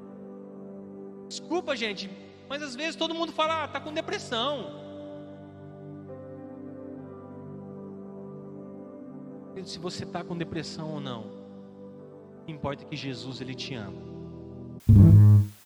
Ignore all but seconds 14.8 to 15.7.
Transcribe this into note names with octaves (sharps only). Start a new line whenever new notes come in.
A2
G2
E3
G#2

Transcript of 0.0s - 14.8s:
Desculpa, gente, mas às vezes todo mundo fala, ah, tá com depressão. Se você está com depressão ou não, o que importa é que Jesus ele te ama.